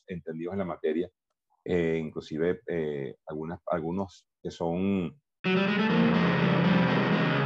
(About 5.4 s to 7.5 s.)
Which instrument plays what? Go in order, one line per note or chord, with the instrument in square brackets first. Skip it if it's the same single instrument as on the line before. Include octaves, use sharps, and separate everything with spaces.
[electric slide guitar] F#3
G3
G#3
A3
F2 A#3
F2
G#3
C#3
F2 G3
F2
G3
C3
E2 G#3
E2
G#3
C#3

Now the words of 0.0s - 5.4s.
entendidos en la materia eh, inclusive eh, algunas, algunos que son